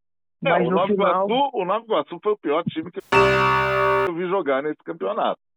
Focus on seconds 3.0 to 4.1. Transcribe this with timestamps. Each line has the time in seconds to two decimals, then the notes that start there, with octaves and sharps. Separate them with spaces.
3.12 C2 E7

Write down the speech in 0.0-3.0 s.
É, Mas o, no Nova final, Iguaçu, o Nova Iguaçu foi o pior time que